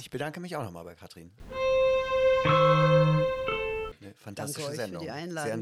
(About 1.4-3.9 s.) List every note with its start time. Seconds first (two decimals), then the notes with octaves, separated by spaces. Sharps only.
1.51 C5
2.45 D#3 C#6 E6
3.48 A4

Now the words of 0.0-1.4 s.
ich bedanke mich auch nochmal bei Katrin.